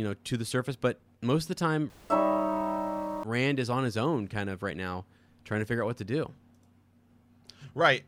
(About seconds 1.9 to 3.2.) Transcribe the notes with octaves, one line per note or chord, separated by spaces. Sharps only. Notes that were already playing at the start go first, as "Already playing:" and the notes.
G3 D#4 C#5 E5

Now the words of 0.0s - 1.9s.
know, to the surface. But most of the time,